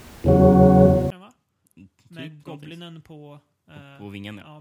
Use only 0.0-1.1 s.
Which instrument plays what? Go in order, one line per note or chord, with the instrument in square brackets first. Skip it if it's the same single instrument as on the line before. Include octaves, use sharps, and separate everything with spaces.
[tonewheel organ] E2 C#3 F#3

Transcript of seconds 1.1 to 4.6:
den va? Typ Med. Goblinen på... eh, På vingen, ja. Ja,